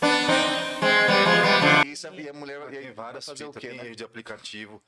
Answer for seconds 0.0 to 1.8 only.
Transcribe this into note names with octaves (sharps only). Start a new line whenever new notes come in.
B3 D4
C4 D#4
G#3 C4
G3 B3
F3 G#3
G3 B3
D3 F3